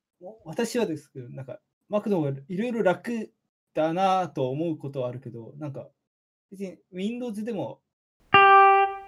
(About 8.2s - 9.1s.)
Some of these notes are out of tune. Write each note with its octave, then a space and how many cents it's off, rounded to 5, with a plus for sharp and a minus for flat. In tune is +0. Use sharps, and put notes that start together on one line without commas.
G4 +0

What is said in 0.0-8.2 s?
私はですけど、なんか Mac の方がいろいろ楽 だなと思うことはあるけど、なんか 別に Windows でも